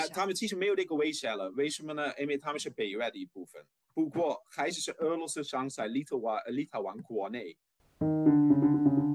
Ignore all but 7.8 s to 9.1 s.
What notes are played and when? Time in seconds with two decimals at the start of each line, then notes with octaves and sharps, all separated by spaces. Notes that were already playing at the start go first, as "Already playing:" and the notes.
8.01 D#3
8.26 D3
8.50 C#3
8.62 D3
8.74 D3
8.85 C#3
8.97 D3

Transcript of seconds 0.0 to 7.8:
那他们其实没有那个威胁了，为什么呢？因为他们是北约的一部分。不过还是是俄罗斯上在立陶宛，立陶宛国内，